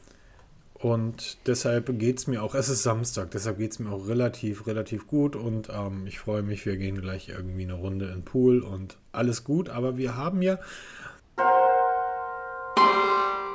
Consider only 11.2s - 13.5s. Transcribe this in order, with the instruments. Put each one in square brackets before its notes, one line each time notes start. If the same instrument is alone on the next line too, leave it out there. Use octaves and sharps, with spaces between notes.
[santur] A#4 C5 F#5
[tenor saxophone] G3 [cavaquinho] C6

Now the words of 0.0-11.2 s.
Und deshalb geht es mir auch, es ist Samstag, deshalb geht es mir auch relativ, relativ gut und ähm, ich freue mich, wir gehen gleich irgendwie eine Runde in den Pool und alles gut, aber wir haben ja